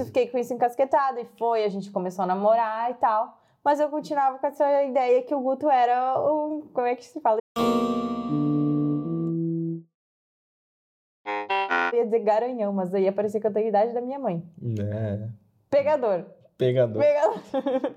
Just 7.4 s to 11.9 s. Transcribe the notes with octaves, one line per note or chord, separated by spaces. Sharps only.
B1 D#3 A#3
D3
E3
G#2
G3
F2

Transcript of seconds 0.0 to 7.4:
fiquei com isso encasquetado, e foi, a gente começou a namorar e tal. Mas eu continuava com essa ideia que o Guto era um. Como é que se fala?